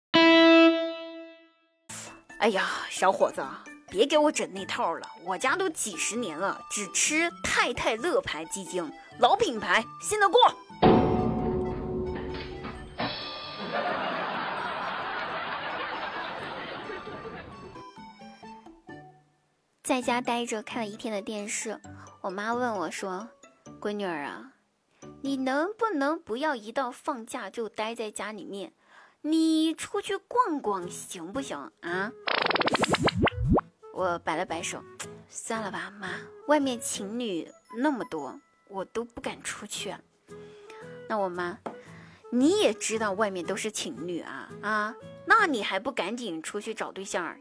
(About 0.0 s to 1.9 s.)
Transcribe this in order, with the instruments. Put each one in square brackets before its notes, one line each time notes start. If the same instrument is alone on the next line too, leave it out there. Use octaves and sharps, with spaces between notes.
[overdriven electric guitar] E4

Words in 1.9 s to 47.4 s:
哎呀，小伙子。别给我整那套了，我家都几十年了，只吃太太乐牌鸡精，老品牌，信得过。在家待着看了一天的电视，我妈问我说：“闺女儿啊，你能不能不要一到放假就待在家里面？你出去逛逛行不行啊？”我摆了摆手，算了吧，妈，外面情侣那么多，我都不敢出去。那我妈，你也知道外面都是情侣啊啊，那你还不赶紧出去找对象？